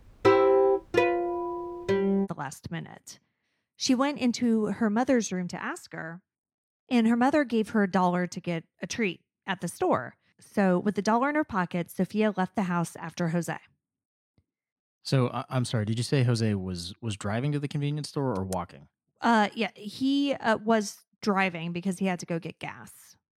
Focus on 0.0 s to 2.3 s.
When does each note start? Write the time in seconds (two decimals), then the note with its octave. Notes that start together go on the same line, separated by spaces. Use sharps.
0.25 C4 E4 G4
0.94 F4 B4
1.89 G3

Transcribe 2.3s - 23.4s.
the last minute. She went into her mother's room to ask her, and her mother gave her a dollar to get a treat at the store. So, with the dollar in her pocket, Sophia left the house after Jose. So I- I'm sorry, did you say Jose was was driving to the convenience store or walking? Uh, yeah, he uh, was driving because he had to go get gas,